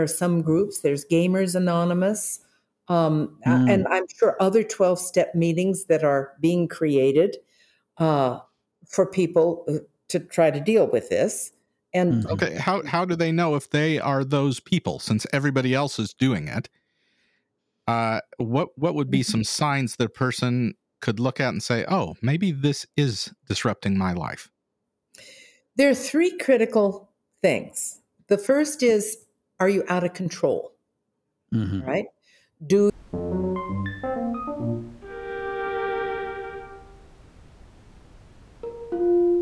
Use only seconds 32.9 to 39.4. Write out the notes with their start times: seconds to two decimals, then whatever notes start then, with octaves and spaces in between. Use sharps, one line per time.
33.13 F2
33.31 F#3
33.43 F#3
33.56 C6
33.69 G2
33.86 A6
34.03 C4
34.16 A#3
34.34 D#6
34.47 D4
34.60 A#2
35.08 G4 A#4
38.63 A#4
38.92 F4